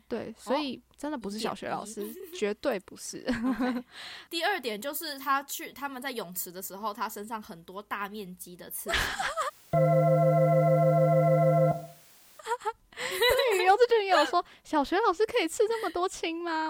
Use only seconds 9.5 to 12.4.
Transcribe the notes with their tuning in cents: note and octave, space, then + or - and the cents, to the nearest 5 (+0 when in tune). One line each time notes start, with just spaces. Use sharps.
D#3 +0 C5 +0 E5 +35